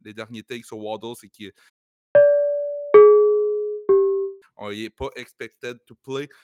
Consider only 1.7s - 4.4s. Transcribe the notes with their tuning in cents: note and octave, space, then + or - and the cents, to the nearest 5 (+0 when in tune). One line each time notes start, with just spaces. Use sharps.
D5 -25
G#4 +15
G4 -5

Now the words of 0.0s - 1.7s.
Les derniers takes sur Waddle, c'est qu'il